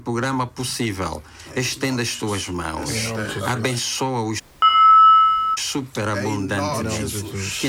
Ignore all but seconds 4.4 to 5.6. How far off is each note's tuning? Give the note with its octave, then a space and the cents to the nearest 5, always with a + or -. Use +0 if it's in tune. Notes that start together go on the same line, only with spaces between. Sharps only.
E6 -20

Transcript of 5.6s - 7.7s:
superabundantemente, que